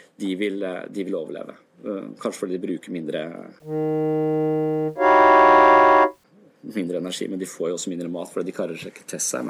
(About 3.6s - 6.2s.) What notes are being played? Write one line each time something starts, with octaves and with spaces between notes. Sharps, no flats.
D#3
D#4 E4 F#4 G4 C#5 F5